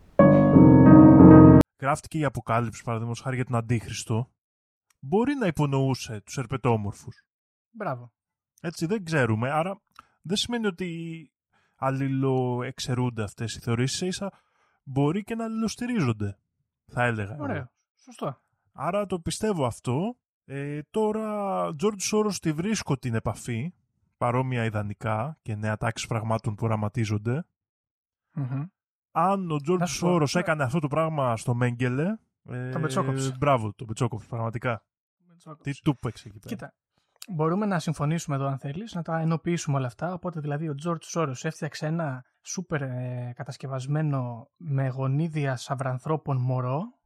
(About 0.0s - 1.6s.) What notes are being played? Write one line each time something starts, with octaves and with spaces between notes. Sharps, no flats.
G1 C#5
F2 C3 D#3
G1 D#4
D#4
F2 C3 D#3
D#4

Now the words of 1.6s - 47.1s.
γράφτηκε η Αποκάλυψη, παραδείγματος χάρη για τον Αντίχριστο, μπορεί να υπονοούσε τους ερπετόμορφους. Μπράβο. Έτσι, δεν ξέρουμε, άρα δεν σημαίνει ότι αλληλοεξαιρούνται αυτές οι θεωρίες, ίσα ίσα μπορεί και να αλληλοστηρίζονται, θα έλεγα. εγώ. Ωραίο. Σωστό. Άρα το πιστεύω αυτό. Ε, τώρα, George Soros τη βρίσκω την επαφή, παρόμοια ιδανικά και νέα τάξη πραγμάτων που οραματίζονται. Μμμ. Αν ο Να George σου πω, Soros ναι. έκανε αυτό το πράγμα στο Μέγκελε. Ε, Τον πετσόκοψε. Μπράβο, τον πετσόκοψε, πραγματικά. Τζόκοβιτ. Τι του παίξει εκεί πέρα. Κοίτα, μπορούμε να συμφωνήσουμε εδώ αν θέλεις, να τα ενοποιήσουμε όλα αυτά. Οπότε δηλαδή ο Τζορτζ Σόρος έφτιαξε ένα σούπερ ε, κατασκευασμένο με γονίδια σαυρανθρώπων μωρό.